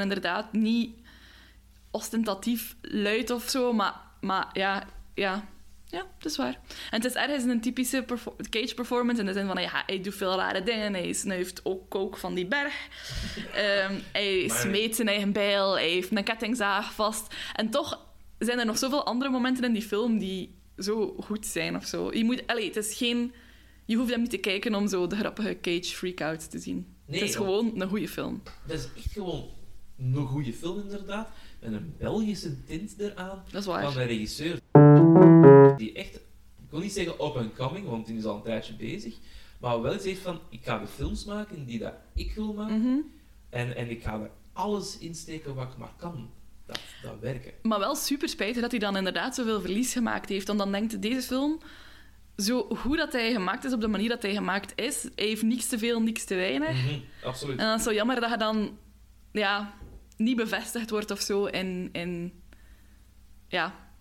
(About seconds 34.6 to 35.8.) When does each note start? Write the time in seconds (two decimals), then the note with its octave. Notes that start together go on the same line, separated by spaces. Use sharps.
34.75 D3
34.99 E3
35.15 F#3
35.21 E3
35.43 C#3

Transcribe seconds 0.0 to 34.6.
inderdaad niet ostentatief luid of zo, maar, maar ja, ja, ja, dat is waar. En het is ergens een typische perfor- Cage-performance in de zin van, ja, hij doet veel rare dingen, hij snuift ook kook van die berg, Ehm, hij Maar- smeet zijn eigen bijl, hij heeft een kettingzaag vast. En toch zijn er nog zoveel andere momenten in die film die zo goed zijn of zo. Je moet, allee, het is geen... Je hoeft hem niet te kijken om zo de grappige Cage freakouts te zien. Nee, het is want- gewoon een goede film. Dat is echt gewoon een goede film, inderdaad. Met een Belgische tint eraan. Dat is waar. Van een regisseur